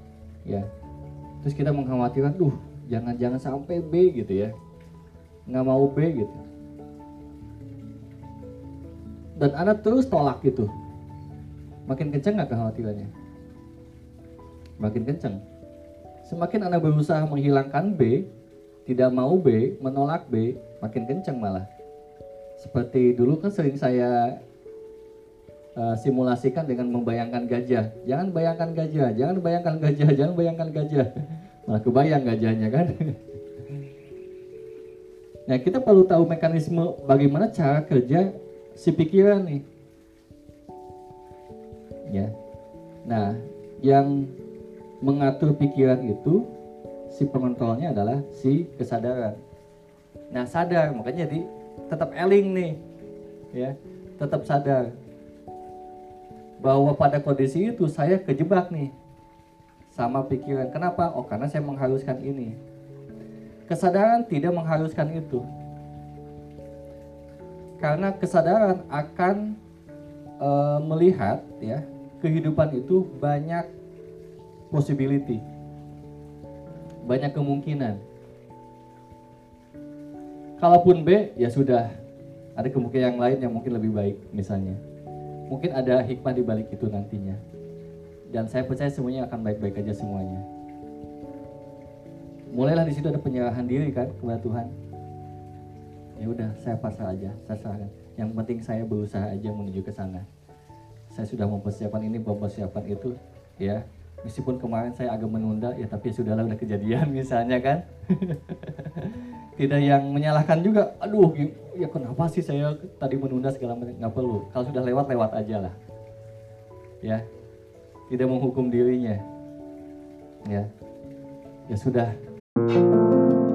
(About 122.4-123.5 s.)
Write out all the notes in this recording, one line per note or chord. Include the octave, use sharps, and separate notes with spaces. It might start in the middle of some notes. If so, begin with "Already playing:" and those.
A#2
F3
A3
C4
A#2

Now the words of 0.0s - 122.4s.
ya. Terus kita mengkhawatirkan, duh jangan-jangan sampai B gitu ya nggak mau B gitu dan anak terus tolak gitu makin kencang nggak kekhawatirannya? Makin kencang. Semakin Anda berusaha menghilangkan B, tidak mau B, menolak B, makin kencang malah. Seperti dulu kan sering saya uh, simulasikan dengan membayangkan gajah. Jangan bayangkan gajah, jangan bayangkan gajah, jangan bayangkan gajah. Malah kebayang gajahnya kan. Nah kita perlu tahu mekanisme bagaimana cara kerja si pikiran nih. Ya. Nah, yang mengatur pikiran itu si pengontrolnya adalah si kesadaran. Nah, sadar makanya jadi tetap eling nih. Ya, tetap sadar bahwa pada kondisi itu saya kejebak nih sama pikiran. Kenapa? Oh, karena saya mengharuskan ini. Kesadaran tidak mengharuskan itu. Karena kesadaran akan e, melihat ya, kehidupan itu banyak possibility. Banyak kemungkinan. Kalaupun B, ya sudah. Ada kemungkinan yang lain yang mungkin lebih baik misalnya. Mungkin ada hikmah di balik itu nantinya. Dan saya percaya semuanya akan baik-baik aja semuanya. Mulailah di situ ada penyerahan diri kan kepada Tuhan. Ya udah, saya pasrah aja, saya serahkan. Yang penting saya berusaha aja menuju ke sana. Saya sudah mempersiapkan ini, mempersiapkan itu, ya. Meskipun kemarin saya agak menunda, ya tapi sudahlah udah kejadian misalnya kan. Tidak yang menyalahkan juga, aduh ya kenapa sih saya tadi menunda segala macam, nggak perlu. Kalau sudah lewat, lewat aja lah. Ya, tidak menghukum dirinya. Ya, ya sudah,